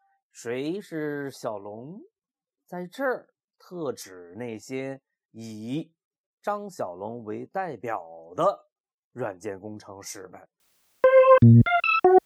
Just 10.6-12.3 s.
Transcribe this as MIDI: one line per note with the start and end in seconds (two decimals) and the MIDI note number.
11.04 11.37 72
11.42 11.61 46
11.66 11.79 77
11.84 11.99 88
12.04 12.18 66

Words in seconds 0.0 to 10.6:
谁是小龙？在这儿。特指那些以张小龙为代表的软件工程师们。